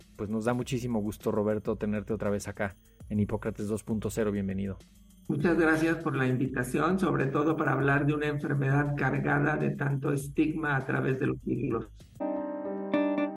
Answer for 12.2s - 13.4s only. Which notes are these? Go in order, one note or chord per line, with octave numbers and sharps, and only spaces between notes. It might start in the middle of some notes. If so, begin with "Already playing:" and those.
Already playing: G3 C4 D4 D#4
D#4
G3
D4 D#4
D4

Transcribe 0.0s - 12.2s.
Pues nos da muchísimo gusto, Roberto, tenerte otra vez acá en Hipócrates 2.0. Bienvenido. Muchas gracias por la invitación, sobre todo para hablar de una enfermedad cargada de tanto estigma a través de los siglos.